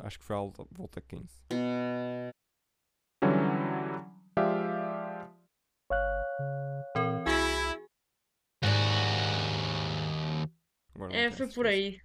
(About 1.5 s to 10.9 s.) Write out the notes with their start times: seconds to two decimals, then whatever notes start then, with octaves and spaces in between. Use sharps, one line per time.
1.51 B2
3.22 D3 E3 F#3 G3 C#4 E4
4.37 F3 G#3 G4 D5 E5 F5
5.90 G1 C#5 F5 F#6
6.39 C#3
6.95 A#2 E3 C4 A#4
7.26 C2 E4 F#4 G#4 G#5
8.63 D#2 G#2 F#4 D5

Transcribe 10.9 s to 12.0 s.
Agora é, foi por aí.